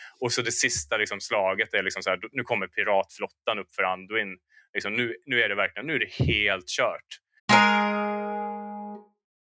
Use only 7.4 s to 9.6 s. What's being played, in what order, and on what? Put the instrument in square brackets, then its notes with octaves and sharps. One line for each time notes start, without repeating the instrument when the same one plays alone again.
[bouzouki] G#3 G#4 A#4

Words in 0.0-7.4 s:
Och så det sista liksom, slaget är liksom så här, nu kommer piratflottan upp för Anduin. Liksom, nu, nu är det verkligen nu är det helt kört.